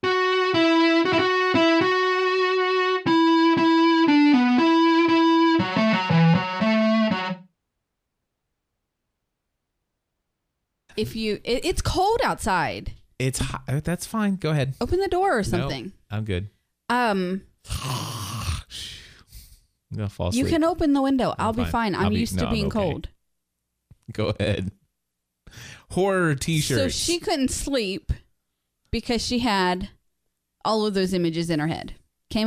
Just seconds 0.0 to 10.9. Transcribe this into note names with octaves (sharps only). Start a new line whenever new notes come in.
F#4
E4
F#4
E4
F#4
E4
F#4
E4
E4
D4
B3
E4
E4
F#3
A3
F#3
E3
F#3
A3
F#3